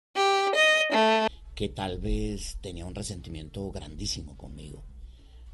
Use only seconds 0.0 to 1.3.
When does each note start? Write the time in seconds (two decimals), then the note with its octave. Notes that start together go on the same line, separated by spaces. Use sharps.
0.17 G4
0.56 D#5
0.92 A3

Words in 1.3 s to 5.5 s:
que tal vez tenía un resentimiento grandísimo conmigo.